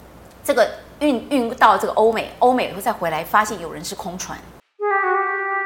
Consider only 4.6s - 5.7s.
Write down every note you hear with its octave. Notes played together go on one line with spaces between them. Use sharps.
G#4
G4
F#4
G4